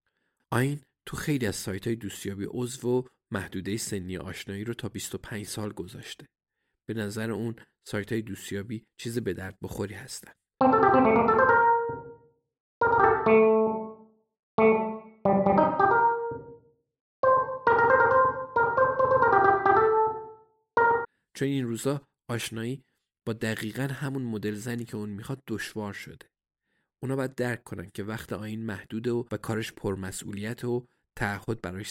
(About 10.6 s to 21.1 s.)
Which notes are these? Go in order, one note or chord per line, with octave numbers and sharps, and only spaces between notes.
C4
A4
G4
C4
A3
A#3
A4
C5
A#4
A#4
A#4
G4
A4
A3
A3
G3
G3
D#4
G4
A#4
C5
A#4
A#4
C5
A#4
C5
A#4
C5
C5
C5
A#4
G4
G4
G4
A4
A#4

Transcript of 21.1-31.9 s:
چون این روزا آشنایی با دقیقا همون مدل زنی که اون می‌خواد دشوار شده. اونا باید درک کنن که وقت آین محدوده و, و کارش پرمسئولیت و تعهد براش